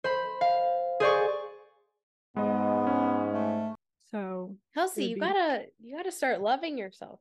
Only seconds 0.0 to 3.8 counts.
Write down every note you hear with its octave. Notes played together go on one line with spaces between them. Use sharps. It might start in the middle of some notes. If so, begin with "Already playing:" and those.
C5 B5
F5
G#4 C5 D5 C#6
G#2 G#3 B3 D#5
C#4
A3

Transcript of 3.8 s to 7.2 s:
So Kelsey, you be- gotta you gotta start loving yourself.